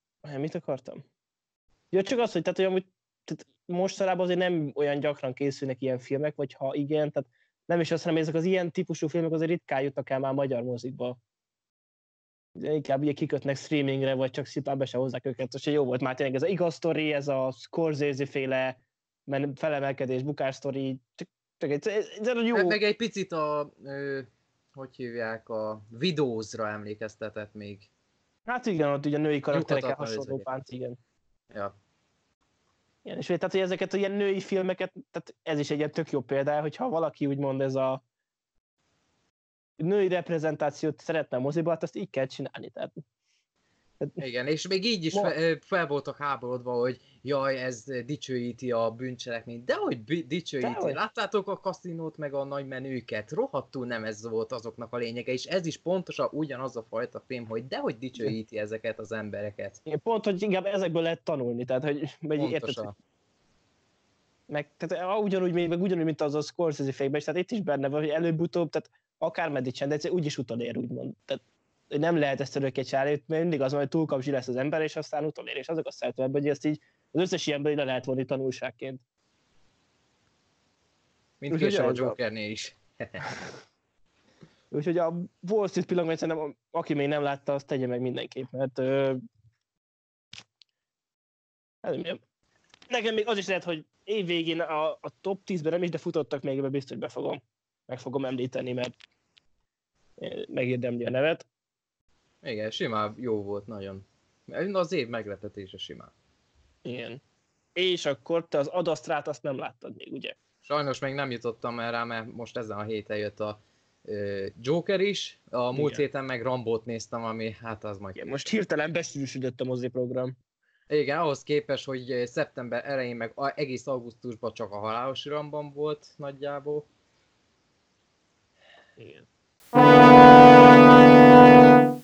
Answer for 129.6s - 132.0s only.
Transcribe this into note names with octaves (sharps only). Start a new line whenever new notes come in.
D3 E3 A#3 B3